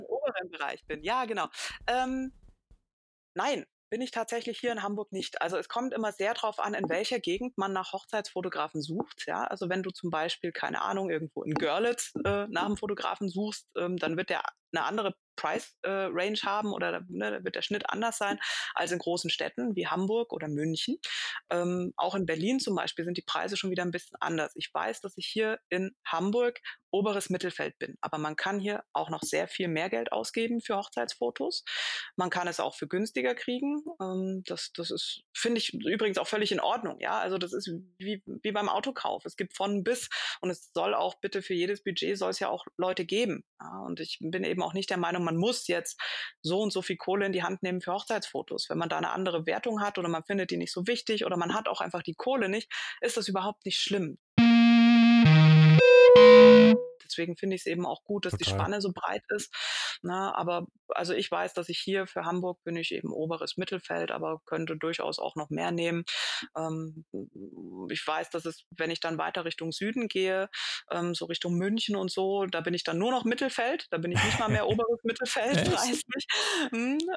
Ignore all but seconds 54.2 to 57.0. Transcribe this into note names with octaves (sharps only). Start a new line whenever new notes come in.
A#3
D#3
B4 C5
A3 C6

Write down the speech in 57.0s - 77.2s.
Deswegen finde ich es eben auch gut, dass Total. die Spanne so breit ist. Na, aber also ich weiß, dass ich hier für Hamburg bin ich eben oberes Mittelfeld, aber könnte durchaus auch noch mehr nehmen. Ähm, ich weiß, dass es, wenn ich dann weiter Richtung Süden gehe, ähm, so Richtung München und so, da bin ich dann nur noch Mittelfeld, da bin ich nicht mal mehr oberes Mittelfeld, 30. Hm,